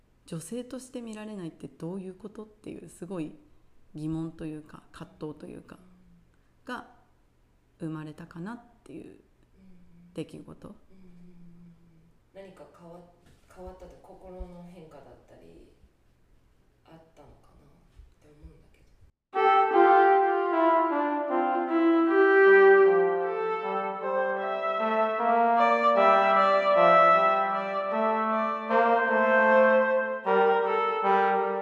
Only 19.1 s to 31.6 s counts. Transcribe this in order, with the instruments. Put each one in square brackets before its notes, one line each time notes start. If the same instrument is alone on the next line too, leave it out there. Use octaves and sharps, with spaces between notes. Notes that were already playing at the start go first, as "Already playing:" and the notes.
[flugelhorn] G4 [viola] A4
[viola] F4 [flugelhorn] G4
[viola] F4
[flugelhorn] E4
D4
[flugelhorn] C4 [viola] F4
[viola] E4
G4
[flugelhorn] G3
F3
[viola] A4
[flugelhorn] G3
[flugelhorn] G3 [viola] C5
[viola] E5
[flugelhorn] A3
A#3
[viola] D5
[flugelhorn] G3 [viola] E5
[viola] D5
[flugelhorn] F3 [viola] E5
[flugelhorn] G3
[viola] D5
[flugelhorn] A3 [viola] E5
[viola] D5
[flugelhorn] A#3 [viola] C5
[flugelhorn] A3 [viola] C5
[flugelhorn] G3 [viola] A#4
[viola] A4
[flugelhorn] G3 [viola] A#4